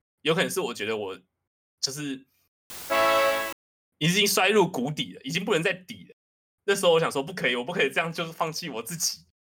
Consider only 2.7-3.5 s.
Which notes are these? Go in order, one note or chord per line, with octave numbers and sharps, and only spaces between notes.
A3 C#4 E4 C#5 E5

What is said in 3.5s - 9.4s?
已经摔入谷底了，已经不能再抵了。那时候我想说不可以，我不可以这样，就是放弃我自己。